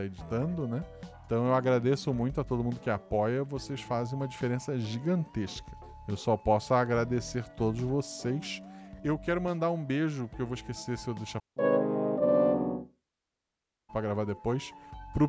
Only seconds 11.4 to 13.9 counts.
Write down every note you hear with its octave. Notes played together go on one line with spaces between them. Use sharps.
C3 D#3 G#3 C4 B4 C#5
D#2 C#3 F#3 B3 D4 C5 D5